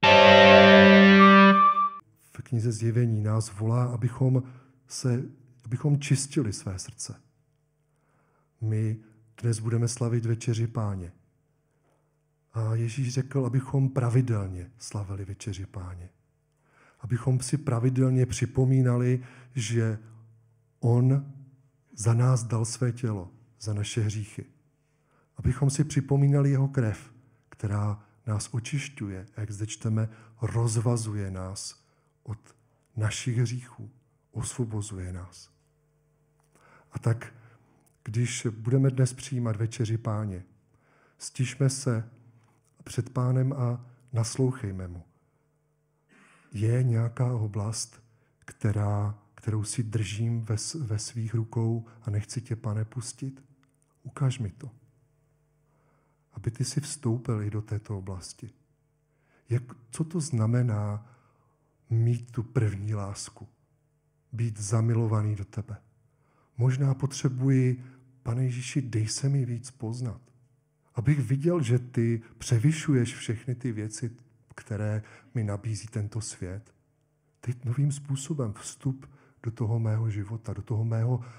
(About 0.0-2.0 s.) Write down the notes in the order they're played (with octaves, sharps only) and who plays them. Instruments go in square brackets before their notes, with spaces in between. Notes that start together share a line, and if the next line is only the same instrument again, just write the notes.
[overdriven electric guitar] G3 A5 [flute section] C5 C#5 D#5
[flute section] D6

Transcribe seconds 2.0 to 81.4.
v knize Zjevení nás volá, abychom, se, abychom čistili své srdce. My dnes budeme slavit večeři páně. A Ježíš řekl, abychom pravidelně slavili večeři páně. Abychom si pravidelně připomínali, že On za nás dal své tělo, za naše hříchy. Abychom si připomínali jeho krev, která nás očišťuje, jak zde čteme, rozvazuje nás od našich hříchů, osvobozuje nás. A tak, když budeme dnes přijímat večeři páně, stižme se před pánem a naslouchejme mu. Je nějaká oblast, která, kterou si držím ve, ve svých rukou a nechci tě, pane, pustit? Ukaž mi to. Aby ty si vstoupil i do této oblasti. Jak, co to znamená mít tu první lásku? Být zamilovaný do tebe. Možná potřebuji, pane Ježíši, dej se mi víc poznat. Abych viděl, že ty převyšuješ všechny ty věci, které mi nabízí tento svět. Teď novým způsobem vstup do toho mého života, do toho mého